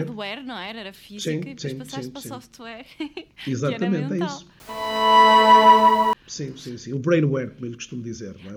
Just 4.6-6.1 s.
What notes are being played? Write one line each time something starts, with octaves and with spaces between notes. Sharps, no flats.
A3 B5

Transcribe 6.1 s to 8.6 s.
Sim, sim, sim. O brainware, como ele costuma dizer, não é?